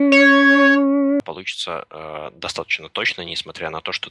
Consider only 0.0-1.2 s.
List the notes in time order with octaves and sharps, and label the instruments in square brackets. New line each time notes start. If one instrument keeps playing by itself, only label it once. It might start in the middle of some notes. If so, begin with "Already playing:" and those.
Already playing: [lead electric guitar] C#4
[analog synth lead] C#5